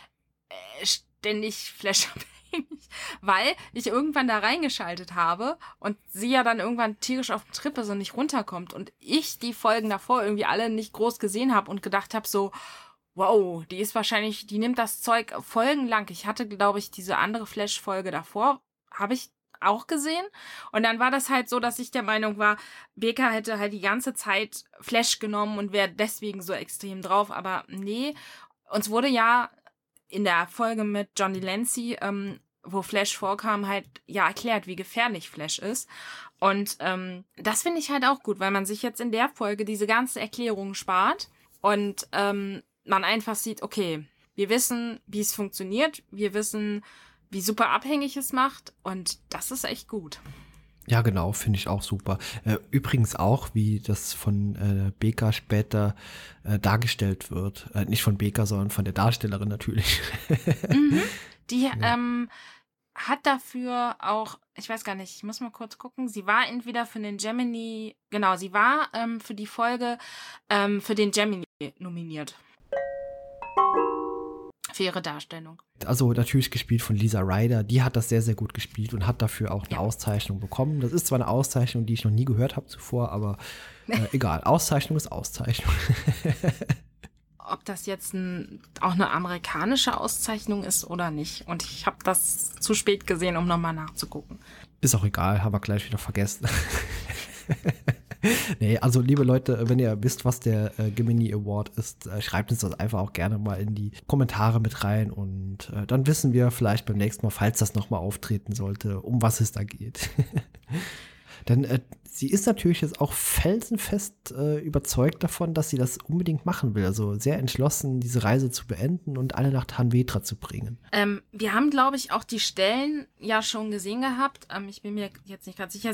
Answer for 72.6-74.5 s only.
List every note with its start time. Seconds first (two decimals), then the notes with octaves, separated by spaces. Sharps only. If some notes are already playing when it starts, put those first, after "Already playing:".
72.73 C#5 F5
73.42 A#5
73.57 G4 G5 C6 C#6 E6
73.74 D#4 F#4 A#4 B5